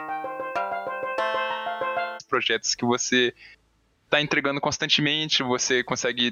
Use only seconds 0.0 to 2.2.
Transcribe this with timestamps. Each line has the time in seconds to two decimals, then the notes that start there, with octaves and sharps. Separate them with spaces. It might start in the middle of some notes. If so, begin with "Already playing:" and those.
Already playing: D#3
0.09 G5
0.24 C5
0.40 C5
0.55 G3 F5
0.72 F5
0.87 C5
1.03 C5
1.18 A3 C5
1.34 C5
1.50 A#5
1.66 F5
1.81 C5
1.97 F5